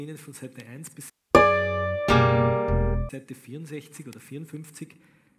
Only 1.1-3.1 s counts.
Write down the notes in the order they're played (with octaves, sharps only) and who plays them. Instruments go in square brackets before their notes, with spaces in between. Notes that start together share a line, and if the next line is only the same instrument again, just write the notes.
[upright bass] F#2 [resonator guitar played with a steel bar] G#4 [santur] D5
[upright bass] F#1 B2 [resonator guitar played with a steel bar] G3 A#3 G#4
[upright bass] E1